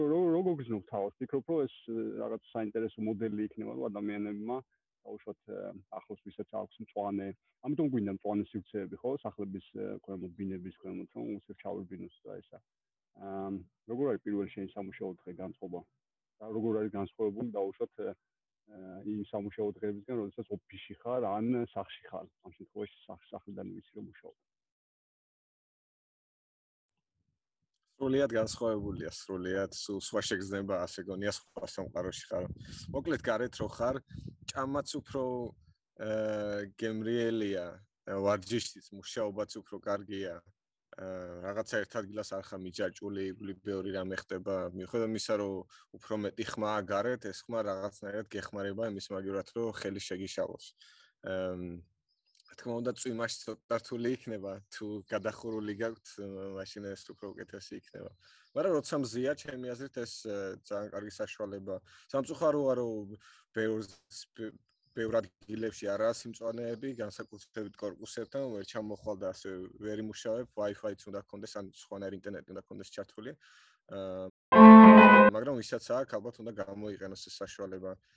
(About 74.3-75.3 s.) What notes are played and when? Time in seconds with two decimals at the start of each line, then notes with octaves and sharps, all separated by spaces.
74.52 A3 C5
74.83 G#3 C5
74.97 B4
75.13 C5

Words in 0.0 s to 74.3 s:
როგორ გრძნობ თავს? ფიქრობ, რომ ეს რაღაც საინტერესო მოდელი იქნება ადამიანებმა დაუშვათ ახლოს ვისაც აქვს მწვანე. ამიტომ გვინდა მწვანე სივრცეები, ხო, სახლების ქვემოთ, ბინების ქვემოთ, რომ უცებ ჩავირბინოს და ესა. აა როგორ არის პირველი შენი სამუშაო დღე განწყობა? და როგორ არის განსხვავებული დაუშვათ იმ სამუშაო დღეებისგან, როდესაც ოფისში ხარ ან სახლში ხარ. ამ შემთხვევაში სახლიდან ვიცი რომ მუშაობ. სრულიად განსხვავებულია, სრულიად სხვა შეგრძნება ასე გონია სხვა სამყაროში ხარ. მოკლედ გარეთ რო ხარ, ჭამაც უფრო გემრიელია, ვარჯიშიც მუშაობაც უფრო კარგია. რაღაცა ერთ ადგილას არ ხარ მიჯაჭული, ბევრი რამე ხდება. მიუხედავად იმისა, რომ უფრო მეტი ხმა აგარეთ, ეს ხმა რაღაცნაირად გეხმარება იმის მაგივრად, რომ ხელი შეგიშალოს. აა თქმა უნდა, წვიმაში ცოტა რთული იქნება, თუ გადახურული გაქვთ, მაშინ ეს უფრო უკეთესი იქნება. მაგრამ როცა მზია, ჩემი აზრით ეს ძალიან კარგი საშუალება. სამწუხაროა, რომ ბევრ ბევრ ადგილებში არაა სიმწვანეები, განსაკუთრებით კორპუსებთან, ვერ ჩამოხვალ და ასე ვერ იმუშავებ, Wi-Fi-ც უნდა გქონდეს, ან სხვანაირი ინტერნეტი უნდა გქონდეს ჩართული. აა